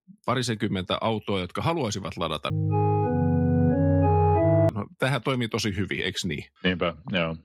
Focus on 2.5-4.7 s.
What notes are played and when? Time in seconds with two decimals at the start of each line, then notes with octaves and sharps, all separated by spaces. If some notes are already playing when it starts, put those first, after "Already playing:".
Already playing: G#2 D#3
2.71 G#4 G#5
3.04 F#2 C#3 E3 B3 B4
3.70 F#2 D#3 C#4 C#5
4.03 G#4 G#5
4.35 G#2 D#3 E4 E5